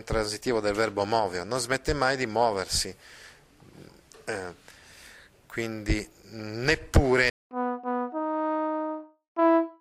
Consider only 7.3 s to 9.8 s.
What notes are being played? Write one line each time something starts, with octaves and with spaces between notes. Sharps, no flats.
B3
B3
D#4
E4